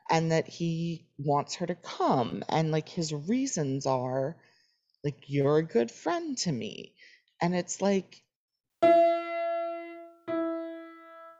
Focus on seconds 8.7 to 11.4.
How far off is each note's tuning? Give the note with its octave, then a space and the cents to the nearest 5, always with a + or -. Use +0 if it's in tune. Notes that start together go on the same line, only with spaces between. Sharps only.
E4 +40
E4 +0